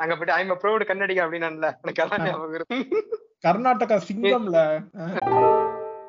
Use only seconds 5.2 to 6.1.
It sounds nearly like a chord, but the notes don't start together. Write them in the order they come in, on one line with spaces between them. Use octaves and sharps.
G5 G4 A5 D#5 A4